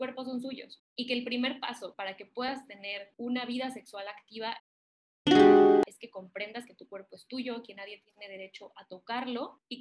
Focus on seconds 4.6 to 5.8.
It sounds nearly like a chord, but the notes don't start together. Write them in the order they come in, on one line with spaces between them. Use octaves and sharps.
D4 F#4 G#3 G4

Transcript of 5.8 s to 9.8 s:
es que comprendas que tu cuerpo es tuyo, que nadie tiene derecho a tocarlo y